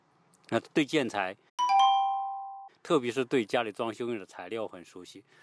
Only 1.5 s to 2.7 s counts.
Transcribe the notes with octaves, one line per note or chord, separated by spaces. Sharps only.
B5
G5
C6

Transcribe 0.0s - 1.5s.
那对建材。